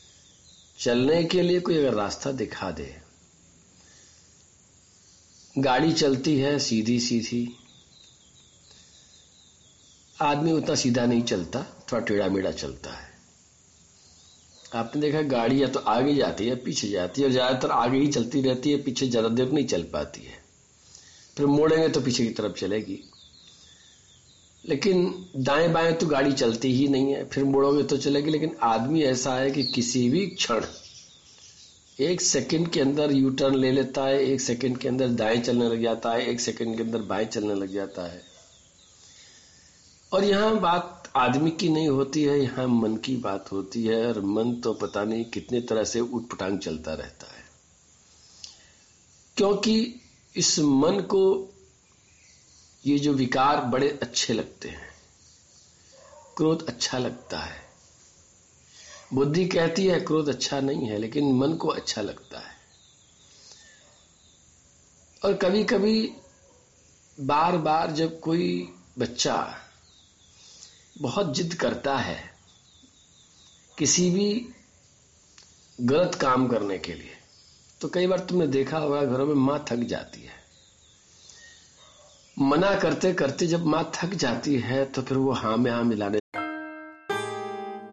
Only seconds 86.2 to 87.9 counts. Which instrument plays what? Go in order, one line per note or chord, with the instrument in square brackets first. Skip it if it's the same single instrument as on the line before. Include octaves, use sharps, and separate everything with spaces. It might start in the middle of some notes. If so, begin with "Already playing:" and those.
[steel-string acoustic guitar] D#4 F5 [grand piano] E6 G6 C7
[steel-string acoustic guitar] A2 G#3 [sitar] G4 [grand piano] G#4